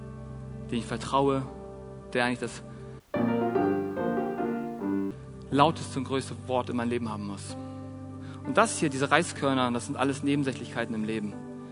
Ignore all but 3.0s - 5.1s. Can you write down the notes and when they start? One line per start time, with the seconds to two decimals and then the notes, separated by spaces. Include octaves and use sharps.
3.14 A#2 F3 C4 D5
3.28 A#4
3.41 F4
3.55 G2 D3 F3 D4 G4
3.97 D3 F3 A#3 D4 C5
4.17 G4
4.38 D3 A#3 D4 F4
4.79 G2 G3 D4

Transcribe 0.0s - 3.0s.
Den ich vertraue, der eigentlich das